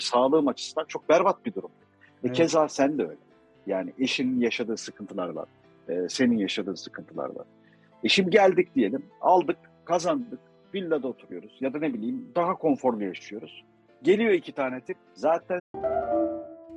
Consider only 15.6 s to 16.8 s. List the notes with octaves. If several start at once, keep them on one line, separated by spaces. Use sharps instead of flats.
G4
E5
F5
D5
E4